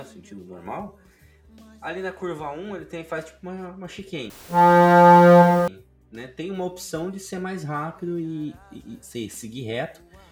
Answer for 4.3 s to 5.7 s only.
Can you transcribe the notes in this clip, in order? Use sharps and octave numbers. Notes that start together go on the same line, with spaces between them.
F3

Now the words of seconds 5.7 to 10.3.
Né? Tem uma opção de ser mais rápido e, e- e se- seguir reto